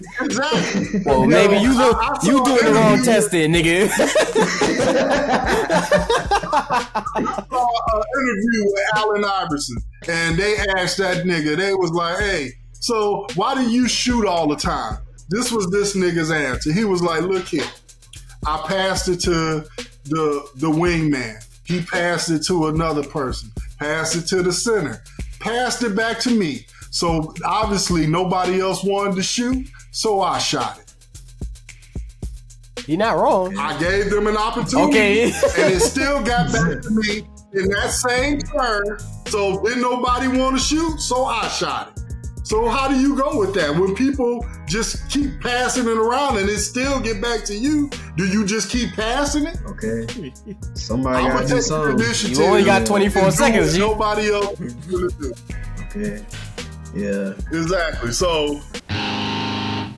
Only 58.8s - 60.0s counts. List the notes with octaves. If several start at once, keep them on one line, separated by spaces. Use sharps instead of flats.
G#2 C3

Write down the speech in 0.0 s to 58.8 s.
exactly. Well, maybe you look, I you doing the wrong interview- test then, nigga. saw an interview with Allen Iverson, and they asked that nigga. They was like, "Hey, so why do you shoot all the time?" This was this nigga's answer. He was like, "Look here, I passed it to the the wingman. He passed it to another person. Passed it to the center. Passed it back to me. So obviously nobody else wanted to shoot, so I shot it. You're not wrong. I gave them an opportunity, Okay. and it still got back to me in that same turn. So didn't nobody want to shoot, so I shot it. So how do you go with that? When people just keep passing it around and it still get back to you, do you just keep passing it? Okay. Somebody I'm gotta gonna do something. You only got 24 and do what seconds, Nobody else is gonna do. Okay. Yeah. Exactly. So,